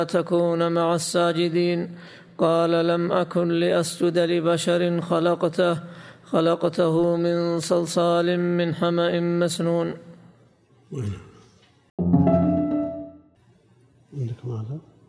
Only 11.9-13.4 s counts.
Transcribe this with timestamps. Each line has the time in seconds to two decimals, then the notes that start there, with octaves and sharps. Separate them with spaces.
11.99 F2
12.13 C#3
12.27 F2 E5
12.42 D4
12.57 D4
12.71 D4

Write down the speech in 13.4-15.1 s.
عندك ماذا؟